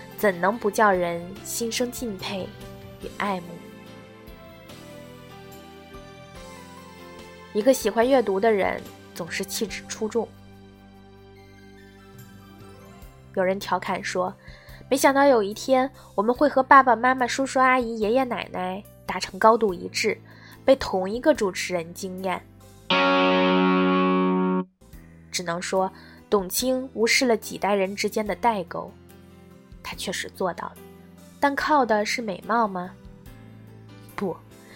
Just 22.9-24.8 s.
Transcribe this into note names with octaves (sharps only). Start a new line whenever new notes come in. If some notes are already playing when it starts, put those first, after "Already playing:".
F#3 C#4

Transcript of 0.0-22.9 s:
怎能不叫人心生敬佩与爱慕？一个喜欢阅读的人。”总是气质出众。有人调侃说：“没想到有一天我们会和爸爸妈妈、叔叔阿姨、爷爷奶奶达成高度一致，被同一个主持人惊艳。”